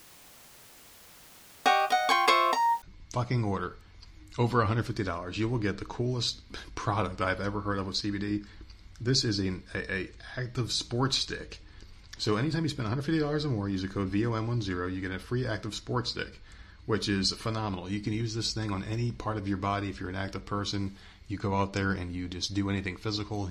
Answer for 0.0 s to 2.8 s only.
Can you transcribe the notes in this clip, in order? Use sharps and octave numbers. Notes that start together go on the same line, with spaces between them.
G4 D#5 F#5 C#6
D#5 F#5
F4 G5 C#6
F4 C5 E5 C#6
A#5